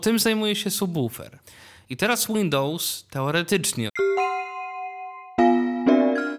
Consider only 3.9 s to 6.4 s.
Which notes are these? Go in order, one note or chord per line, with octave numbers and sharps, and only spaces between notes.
G4 F6 C7
F#5 C6 C7 D#7
B3 F4 F5 G#5 A#6
C4 D4 F#4 A#4 D5 E5
F6 G#6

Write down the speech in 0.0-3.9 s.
tym zajmuje się subwoofer. I teraz Windows, teoretycznie